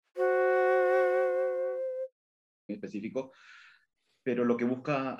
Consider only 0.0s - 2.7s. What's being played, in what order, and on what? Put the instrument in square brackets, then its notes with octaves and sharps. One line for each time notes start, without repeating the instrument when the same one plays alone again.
[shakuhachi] F#4 [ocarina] C5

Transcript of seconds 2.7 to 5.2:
específica, pero lo que busca